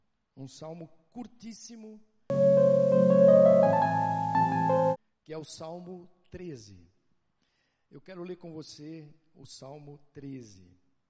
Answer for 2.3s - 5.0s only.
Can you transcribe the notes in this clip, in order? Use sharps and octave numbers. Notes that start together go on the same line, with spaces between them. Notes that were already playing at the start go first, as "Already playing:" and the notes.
Already playing: C#3 F#3 A3 C4 C#5
C5
C#3 F#3 A3 C4 C5
C#5
D#5
E5
A2 E3 C4 G#5
A5
G#5
A2 E3 C4 A5
G#5
C5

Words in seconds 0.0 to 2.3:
um salmo curtíssimo,